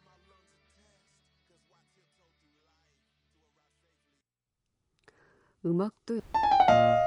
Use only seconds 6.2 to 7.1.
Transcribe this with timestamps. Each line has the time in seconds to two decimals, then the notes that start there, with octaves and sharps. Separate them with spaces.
6.34 A5
6.43 G#5
6.51 G5
6.60 F#5
6.68 A#2 D#5 F5